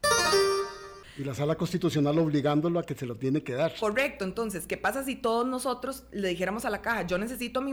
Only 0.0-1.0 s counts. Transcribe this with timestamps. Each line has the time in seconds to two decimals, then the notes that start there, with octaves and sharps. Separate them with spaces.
0.04 D5
0.11 A#4
0.18 F4
0.25 D#4
0.32 G4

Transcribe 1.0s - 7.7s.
Y la sala constitucional obligándolo a que se lo tiene que dar. Correcto, entonces, ¿qué pasa si todos nosotros le dijéramos a la caja, yo necesito mi